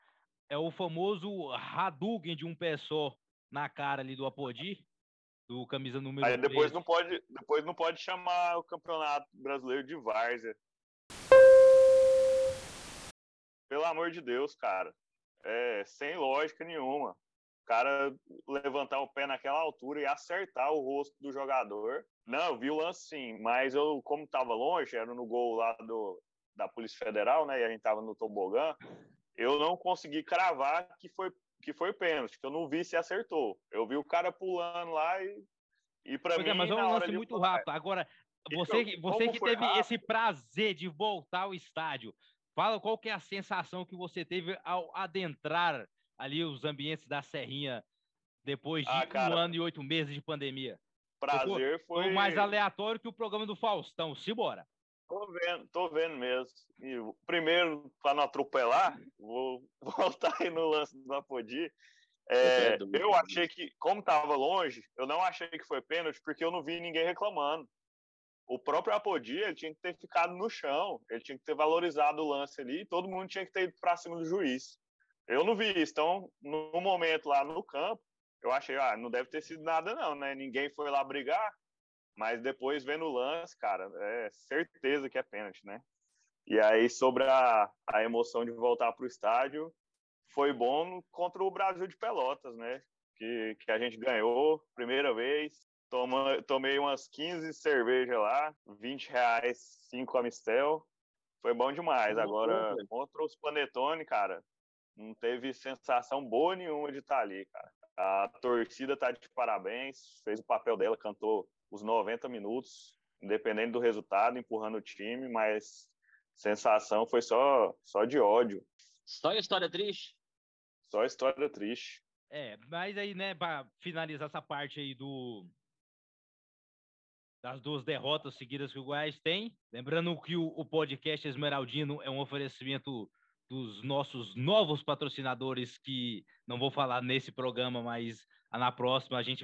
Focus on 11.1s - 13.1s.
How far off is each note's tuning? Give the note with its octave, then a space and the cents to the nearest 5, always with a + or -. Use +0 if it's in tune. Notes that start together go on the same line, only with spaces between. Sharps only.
C5 +15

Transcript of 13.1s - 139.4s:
Pelo amor de Deus, cara. É sem lógica nenhuma. O cara levantar o pé naquela altura e acertar o rosto do jogador. Não, eu vi o lance sim, mas eu, como estava longe, era no gol lá do, da Polícia Federal, né? E a gente tava no tobogã. eu não consegui cravar que foi que foi pênalti, que eu não vi se acertou. Eu vi o cara pulando lá e e para mim é, mas é um lance muito rápido. Agora, você, você que teve rápido. esse prazer de voltar ao estádio, fala qual que é a sensação que você teve ao adentrar ali os ambientes da Serrinha depois de ah, cara, um ano e oito meses de pandemia. Prazer foi... foi mais aleatório que o programa do Faustão. Simbora. Tô vendo, tô vendo mesmo. E, primeiro, para não atropelar, vou voltar aí no lance do Apodi. É, eu achei que, como estava longe, eu não achei que foi pênalti, porque eu não vi ninguém reclamando. O próprio Apodi, ele tinha que ter ficado no chão, ele tinha que ter valorizado o lance ali, todo mundo tinha que ter ido para cima do juiz. Eu não vi isso. Então, no momento lá no campo, eu achei, ah, não deve ter sido nada não, né? Ninguém foi lá brigar, mas depois vendo o lance, cara, é certeza que é pênalti, né? E aí, sobre a, a emoção de voltar para o estádio, foi bom contra o Brasil de Pelotas, né? Que, que a gente ganhou, primeira vez. Toma, tomei umas 15 cervejas lá, 20 reais, 5 Amistel. Foi bom demais. Agora, contra os Panetone, cara, não teve sensação boa nenhuma de estar ali, cara. A torcida está de parabéns, fez o papel dela, cantou os 90 minutos, independente do resultado, empurrando o time, mas sensação foi só, só de ódio. Só história triste? Só história triste. É, mas aí, né, para finalizar essa parte aí do das duas derrotas seguidas que o Goiás tem, lembrando que o, o podcast Esmeraldino é um oferecimento dos nossos novos patrocinadores que não vou falar nesse programa, mas na próxima a gente